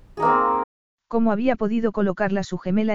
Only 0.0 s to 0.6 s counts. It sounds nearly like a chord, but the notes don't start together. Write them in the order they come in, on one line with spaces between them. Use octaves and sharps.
G#4 D#4 A#3 C4